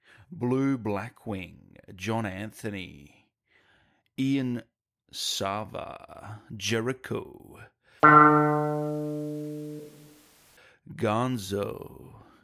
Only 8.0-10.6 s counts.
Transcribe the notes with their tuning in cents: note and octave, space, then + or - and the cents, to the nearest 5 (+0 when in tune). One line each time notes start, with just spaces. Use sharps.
D3 +35